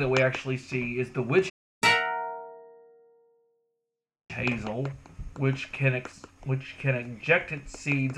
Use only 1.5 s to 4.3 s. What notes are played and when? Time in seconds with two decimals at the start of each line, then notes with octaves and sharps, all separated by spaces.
1.83 A#4 E5 F#5 A#5